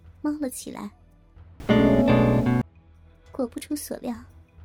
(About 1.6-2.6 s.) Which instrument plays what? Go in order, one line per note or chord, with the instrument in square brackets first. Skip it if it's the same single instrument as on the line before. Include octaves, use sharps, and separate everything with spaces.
[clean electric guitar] B1 B2 G#3 D4 [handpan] A3
[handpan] C#4
B3
[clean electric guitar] B1 B2 G#3 D4 [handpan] A3
[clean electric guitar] B2